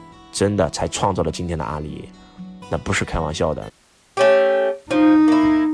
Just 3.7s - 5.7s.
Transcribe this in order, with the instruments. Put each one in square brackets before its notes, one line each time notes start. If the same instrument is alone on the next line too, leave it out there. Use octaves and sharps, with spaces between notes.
[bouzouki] A3 C#4 G4
[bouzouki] F3 [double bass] D#4
[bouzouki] A#3 E4